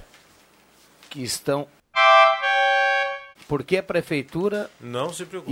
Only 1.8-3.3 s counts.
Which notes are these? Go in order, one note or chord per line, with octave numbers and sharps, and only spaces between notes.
E5 G5 C6 D6
C#5 G5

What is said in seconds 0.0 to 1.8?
Que estão.